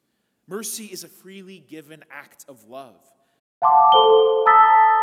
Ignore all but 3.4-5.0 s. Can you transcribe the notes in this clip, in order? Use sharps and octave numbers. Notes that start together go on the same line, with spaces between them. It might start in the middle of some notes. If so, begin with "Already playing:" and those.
F5 F#5 A5 C6 D6
A4 C5 G7
A5 A#5 D#6 E6 A6 B6